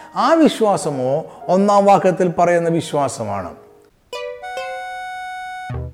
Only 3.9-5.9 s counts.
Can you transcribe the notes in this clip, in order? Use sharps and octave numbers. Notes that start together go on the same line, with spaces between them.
B4 D5
F#5
C5
D#2 B2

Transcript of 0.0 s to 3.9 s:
ആ വിശ്വാസമോ ഒന്നാം വാക്യത്തിൽ പറയുന്ന വിശ്വാസമാണ്.